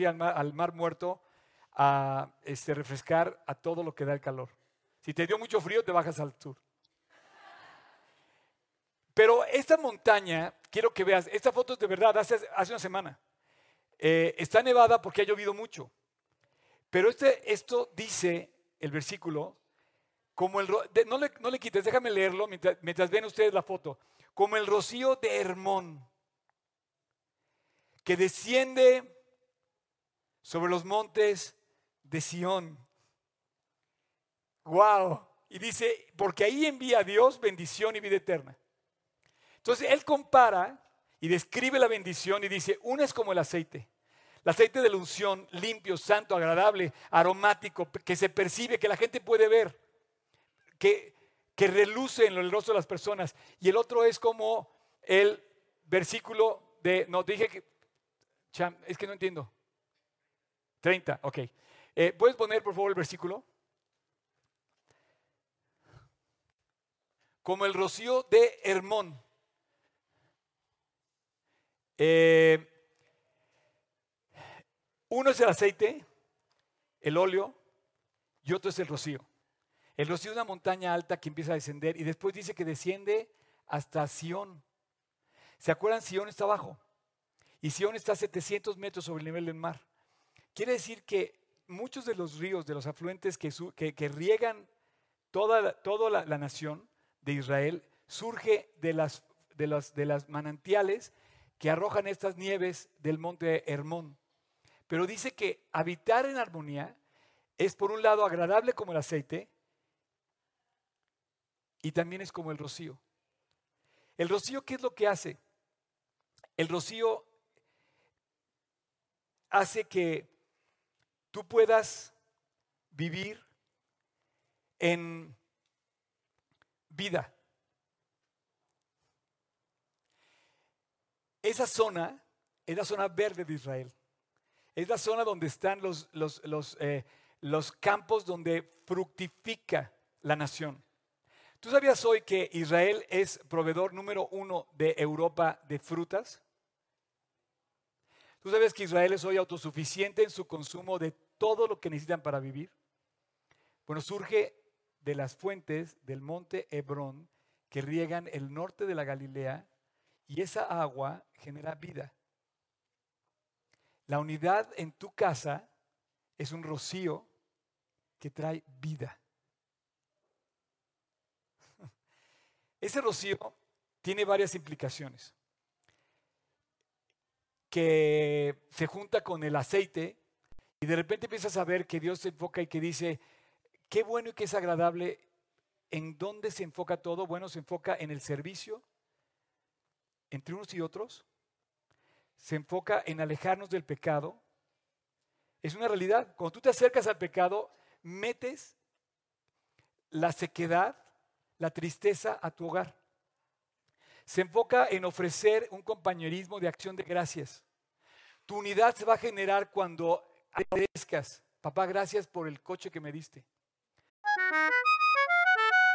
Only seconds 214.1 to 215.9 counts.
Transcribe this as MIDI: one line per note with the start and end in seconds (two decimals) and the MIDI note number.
214.26 214.37 80
214.38 214.48 66
214.51 214.69 63
214.70 214.80 71
214.85 214.95 87
215.00 215.12 87
215.16 215.24 73
215.29 215.45 77
215.45 215.54 78
215.57 215.69 69
215.71 215.92 78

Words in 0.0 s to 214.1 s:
ir al mar, muerto a este, refrescar a todo lo que da el calor. Si te dio mucho frío, te bajas al sur. Pero esta montaña, quiero que veas, esta foto es de verdad, hace, hace una semana. Eh, está nevada porque ha llovido mucho. Pero este, esto dice el versículo, como el, no, le, no, le, quites, déjame leerlo mientras, mientras, ven ustedes la foto. Como el rocío de Hermón, que desciende sobre los montes de Sión. ¡Wow! Y dice, porque ahí envía Dios bendición y vida eterna. Entonces él compara y describe la bendición y dice, una es como el aceite. El aceite de la unción, limpio, santo, agradable, aromático, que se percibe, que la gente puede ver, que, que reluce en el rostro de las personas. Y el otro es como el versículo de, no, dije que, es que no entiendo. 30, ok. Eh, ¿Puedes poner por favor el versículo? Como el rocío de Hermón. Eh, uno es el aceite, el óleo, y otro es el rocío. El rocío es una montaña alta que empieza a descender y después dice que desciende hasta Sión. ¿Se acuerdan? Sión está abajo. Y Sión está a 700 metros sobre el nivel del mar. Quiere decir que muchos de los ríos, de los afluentes que, riegan toda, la, nación de Israel, surge de, las, de las manantiales que arrojan estas nieves del monte Hermón. Pero dice que habitar en armonía es por un lado agradable como el aceite y también es como el rocío. ¿El rocío qué es lo que hace? El rocío hace que tú puedas vivir en vida. Esa zona es la zona verde de Israel. Es la zona donde están los, los, eh, los, campos donde fructifica la nación. ¿Tú sabías hoy que Israel es proveedor número uno de Europa de frutas? ¿Tú sabes que Israel es hoy autosuficiente en su consumo de todo lo que necesitan para vivir? Bueno, surge de las fuentes del monte Hebrón que riegan el norte de la Galilea y esa agua genera vida. La unidad en tu casa es un rocío que trae vida. Ese rocío tiene varias implicaciones. Que se junta con el aceite y de repente empiezas a ver que Dios se enfoca y que dice, qué bueno y qué es agradable. ¿En dónde se enfoca todo? Bueno, se enfoca en el servicio entre unos y otros, se enfoca en alejarnos del pecado. Es una realidad. Cuando tú te acercas al pecado, metes la sequedad, la tristeza a tu hogar. Se enfoca en ofrecer un compañerismo de acción de gracias. Tu unidad se va a generar cuando agradezcas. Papá, gracias por el coche que me diste.